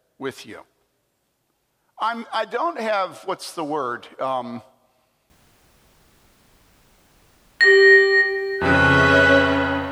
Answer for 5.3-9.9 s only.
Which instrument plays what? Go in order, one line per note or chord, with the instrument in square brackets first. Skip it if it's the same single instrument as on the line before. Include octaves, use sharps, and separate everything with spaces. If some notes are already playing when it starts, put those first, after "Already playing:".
[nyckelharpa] G4 [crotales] A#6
[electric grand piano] F2 C#3 [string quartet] C#4 B4 E5 [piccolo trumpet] F#6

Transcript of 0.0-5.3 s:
with you. I'm, I don't have, what's the word? Um,